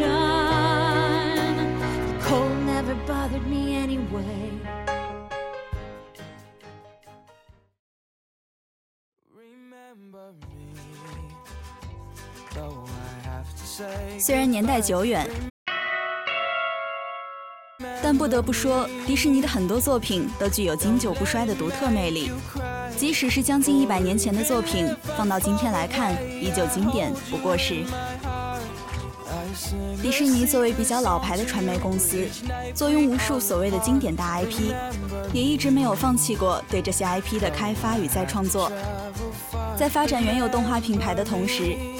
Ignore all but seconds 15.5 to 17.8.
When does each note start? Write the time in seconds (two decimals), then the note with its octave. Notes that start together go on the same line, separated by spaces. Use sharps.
15.68 F#4 D#5 E5
16.27 C#5 E5 F5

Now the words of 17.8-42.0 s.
但不得不说，迪士尼的很多作品都具有经久不衰的独特魅力。即使是将近一百年前的作品，放到今天来看，依旧经典不过时。迪士尼作为比较老牌的传媒公司，坐拥无数所谓的经典大 IP，也一直没有放弃过对这些 IP 的开发与再创作。在发展原有动画品牌的同时，